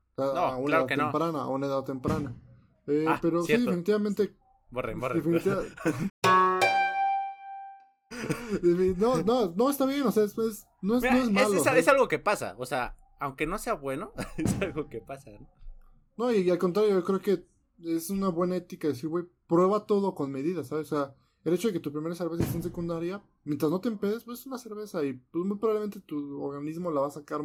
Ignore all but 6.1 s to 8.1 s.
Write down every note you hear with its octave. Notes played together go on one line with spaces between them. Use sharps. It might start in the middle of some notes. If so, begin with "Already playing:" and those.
F#3
G5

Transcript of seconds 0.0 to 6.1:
A, no, a una edad temprana, a una edad temprana. Eh, ah, pero sí, definitivamente Borren, borren.